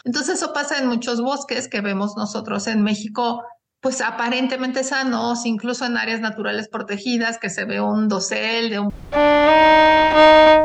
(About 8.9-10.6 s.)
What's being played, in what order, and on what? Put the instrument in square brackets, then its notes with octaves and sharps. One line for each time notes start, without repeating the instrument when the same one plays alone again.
[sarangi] D4
D#4
D#4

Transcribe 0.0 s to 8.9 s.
Entonces eso pasa en muchos bosques que vemos nosotros en México pues aparentemente sanos, incluso en áreas naturales protegidas, que se ve un dosel de un